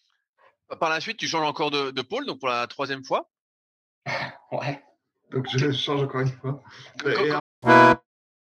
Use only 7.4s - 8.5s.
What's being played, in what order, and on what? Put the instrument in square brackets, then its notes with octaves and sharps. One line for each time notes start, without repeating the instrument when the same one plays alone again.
[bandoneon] B2 A#3 E4 B4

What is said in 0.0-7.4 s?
Par la suite, tu changes encore de, de pôle, donc pour la troisième fois. ouais. Donc je change encore une fois.